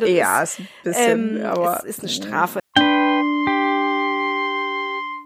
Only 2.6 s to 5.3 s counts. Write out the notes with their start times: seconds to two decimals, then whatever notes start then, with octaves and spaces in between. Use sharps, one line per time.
2.76 D4 B4 G5 C6
3.47 G4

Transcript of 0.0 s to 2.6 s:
Das Ja, ist, ein bisschen, ähm, aber. es ist eine Strafe.